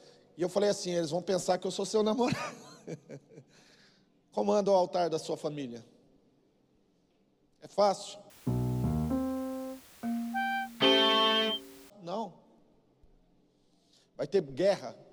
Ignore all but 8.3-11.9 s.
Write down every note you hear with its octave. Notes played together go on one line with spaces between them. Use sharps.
B1
D#2
C4
A#3
G5
A3 C#4 G4 C5 G7